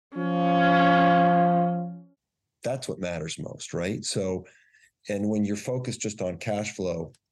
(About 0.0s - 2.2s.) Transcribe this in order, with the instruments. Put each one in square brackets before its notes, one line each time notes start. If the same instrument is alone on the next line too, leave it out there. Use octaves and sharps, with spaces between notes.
[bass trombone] F3 [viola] C#4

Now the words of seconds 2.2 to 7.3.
That's what matters most, right? So, and when you're focused just on cash flow,